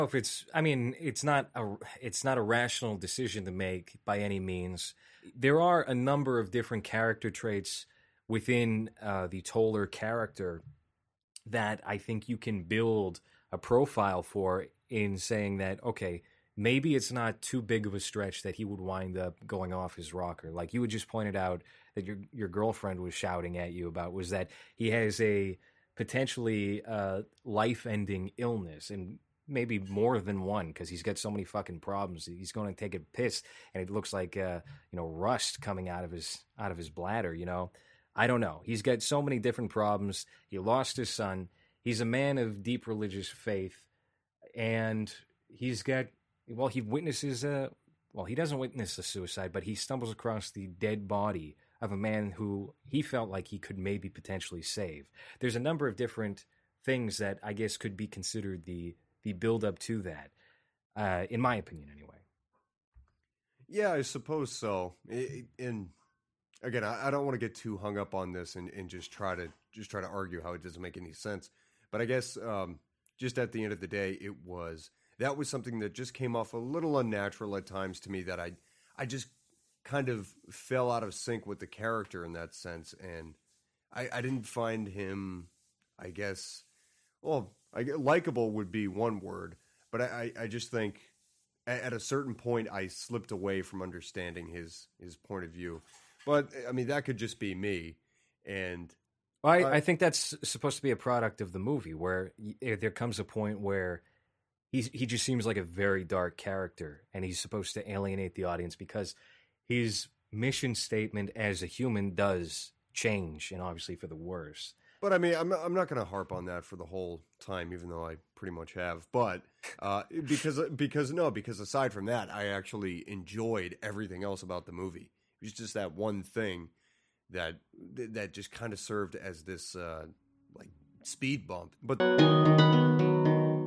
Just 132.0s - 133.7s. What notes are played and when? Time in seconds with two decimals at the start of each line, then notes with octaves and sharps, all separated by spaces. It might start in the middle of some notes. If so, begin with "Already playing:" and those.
Already playing: F#3 B3 C#5 F#5
132.18 D#3 D#5 G#5
132.45 D#3
132.58 F#5 B5
132.73 B3
132.99 F#3
133.25 D#3